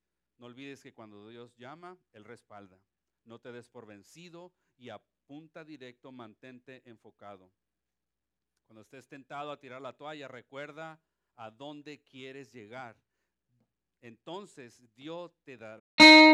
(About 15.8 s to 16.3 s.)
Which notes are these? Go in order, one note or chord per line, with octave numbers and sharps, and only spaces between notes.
D#4